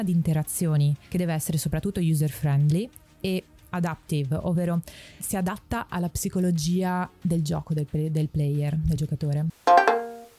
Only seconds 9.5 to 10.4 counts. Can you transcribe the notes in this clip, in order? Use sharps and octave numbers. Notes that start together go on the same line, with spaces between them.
F3
G4
A#3